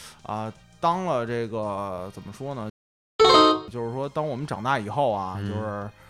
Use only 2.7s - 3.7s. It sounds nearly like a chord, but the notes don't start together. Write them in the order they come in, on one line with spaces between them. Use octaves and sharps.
A4 F#4 C5 D#4